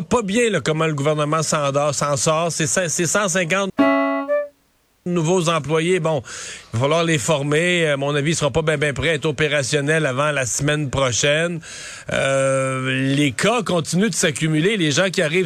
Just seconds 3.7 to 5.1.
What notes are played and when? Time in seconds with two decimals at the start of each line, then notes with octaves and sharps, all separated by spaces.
3.79 C#4 E5
4.27 D5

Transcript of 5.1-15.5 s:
nouveaux employés. Bon, il va falloir les former. À mon avis, ils seront pas bien ben prêts à être opérationnels avant la semaine prochaine. Euh, les cas continuent de s'accumuler. Les gens qui arrivent